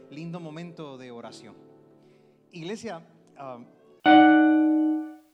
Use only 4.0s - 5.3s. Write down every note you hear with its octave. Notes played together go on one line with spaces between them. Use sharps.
D#4 D5 F#5